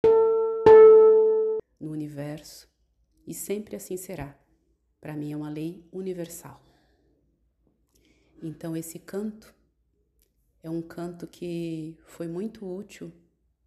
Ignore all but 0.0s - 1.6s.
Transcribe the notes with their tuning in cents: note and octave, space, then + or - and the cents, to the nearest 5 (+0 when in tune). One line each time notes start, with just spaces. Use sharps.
A4 +30
A4 -5